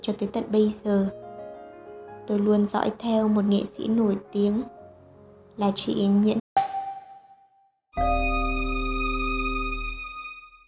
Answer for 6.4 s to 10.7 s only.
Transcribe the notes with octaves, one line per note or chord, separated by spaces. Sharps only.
G5
D#1 C3 D5 F5 D#6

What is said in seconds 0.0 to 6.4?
cho tới tận bây giờ tôi luôn dõi theo một nghệ sĩ nổi tiếng là chị Nguyễn